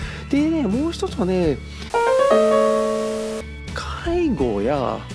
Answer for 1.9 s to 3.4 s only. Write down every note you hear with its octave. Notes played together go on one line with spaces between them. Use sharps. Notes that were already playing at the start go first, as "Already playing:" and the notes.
A#4
C5
C#5
A3 D#5
C#5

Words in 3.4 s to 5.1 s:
介護や、